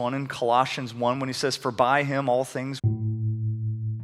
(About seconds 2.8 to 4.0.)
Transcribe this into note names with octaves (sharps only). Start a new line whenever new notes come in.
A2